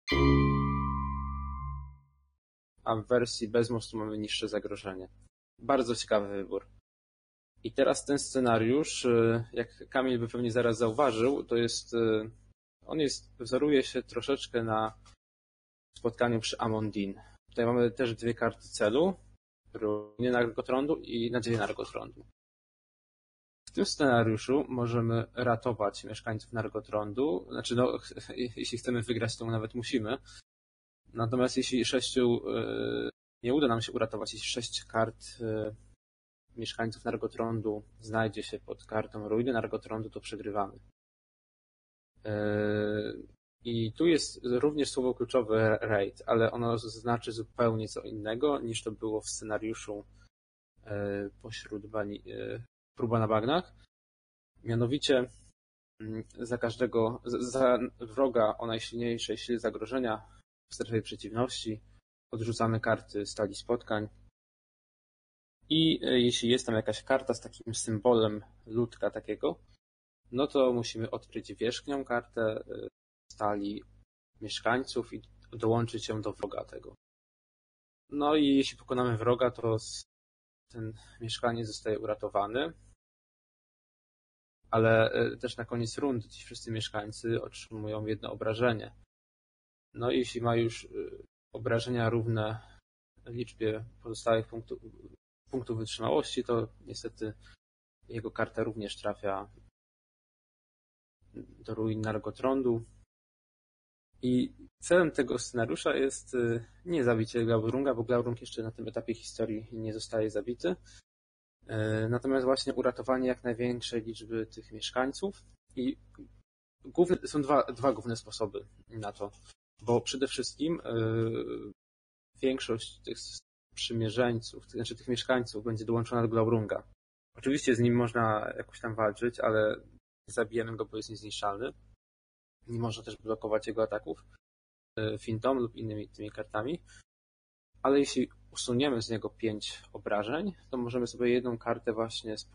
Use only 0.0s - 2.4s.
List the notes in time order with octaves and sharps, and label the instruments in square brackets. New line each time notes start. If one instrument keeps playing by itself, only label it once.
[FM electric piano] C#2 B5 C6 D6 C7